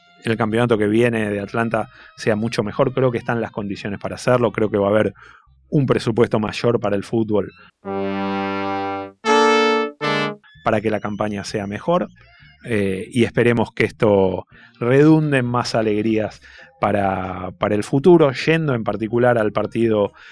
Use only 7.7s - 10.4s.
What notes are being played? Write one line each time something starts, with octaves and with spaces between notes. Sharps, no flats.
G2 G3
A#3 D4 A4
D3 G#3 A#3 D4 A4